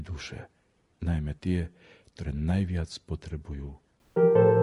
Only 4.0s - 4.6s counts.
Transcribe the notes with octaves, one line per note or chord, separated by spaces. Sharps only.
F3 G4 A#4
A2 A4 C5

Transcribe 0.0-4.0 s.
duše, najmä tie, ktoré najviac potrebujú